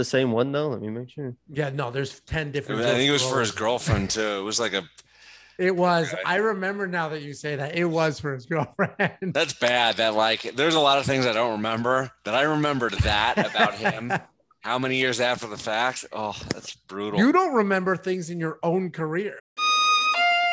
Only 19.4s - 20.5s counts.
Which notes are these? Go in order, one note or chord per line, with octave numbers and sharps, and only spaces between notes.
D#6
F5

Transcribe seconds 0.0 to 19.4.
the same one though? Let me make sure. Yeah, no, there's ten different. I think it was for his girlfriend too. It was like a It was. I remember now that you say that. It was for his girlfriend. That's bad. That like there's a lot of things I don't remember that I remembered that about him. How many years after the fact? Oh, that's brutal. You don't remember things in your own career.